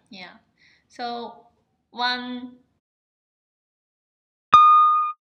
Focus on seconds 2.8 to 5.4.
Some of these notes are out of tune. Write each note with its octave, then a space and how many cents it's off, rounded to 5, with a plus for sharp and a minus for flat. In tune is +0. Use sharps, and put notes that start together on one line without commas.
D#6 -25